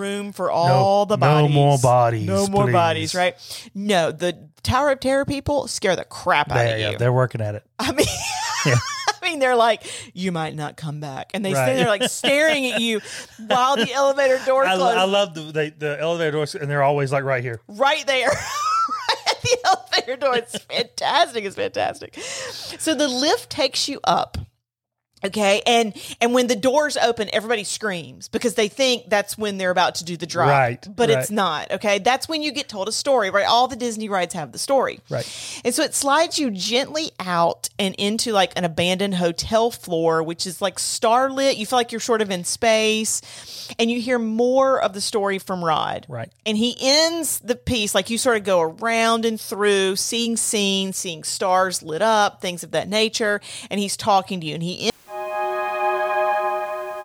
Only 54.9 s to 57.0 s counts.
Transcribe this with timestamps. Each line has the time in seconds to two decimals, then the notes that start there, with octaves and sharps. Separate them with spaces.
55.09 F#4 D#5 G#5 C6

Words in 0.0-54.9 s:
room for all the bodies. no more bodies, No more please. bodies, right? No, the Tower of Terror people scare the crap out They, of yeah, you. they're working at it. I mean, I mean, they're like, you might not come back, and they Right. stand there like staring at you while the elevator door I, closes. I love the, the the elevator doors, and they're always like right here. right there. right at the elevator door. It's fantastic. It's fantastic. So the lift takes you up. Okay. And and when the doors open, everybody screams because they think that's when they're about to do the drop. Right, But it's not. Okay. That's when you get told a story, right? All the Disney rides have the story. Right. And so it slides you gently out and into like an abandoned hotel floor, which is like starlit. You feel like you're sort of in space. And you hear more of the story from Rod. Right. And he ends the piece like you sort of go around and through, seeing scenes, seeing stars lit up, things of that nature. And he's talking to you. And he